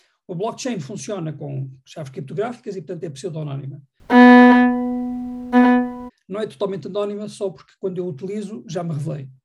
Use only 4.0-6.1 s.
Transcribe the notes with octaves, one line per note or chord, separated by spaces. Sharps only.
B3
B3